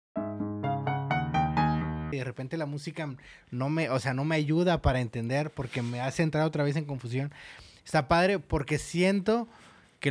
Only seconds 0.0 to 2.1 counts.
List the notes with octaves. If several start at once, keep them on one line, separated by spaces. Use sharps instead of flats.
G#2 E5
G#2
C#3 F5
C#3 F#5
D#2 F#5
D#2 G5
D#2 G#5
D#2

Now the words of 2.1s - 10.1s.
y de repente la música no me, o sea, no me ayuda para entender porque me hace entrar otra vez en confusión. Está padre porque siento que